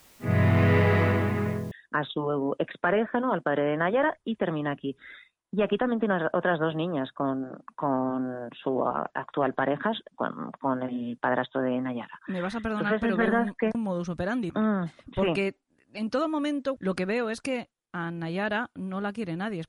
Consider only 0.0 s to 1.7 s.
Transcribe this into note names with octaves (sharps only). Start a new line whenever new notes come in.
G2 B2 E3 G#3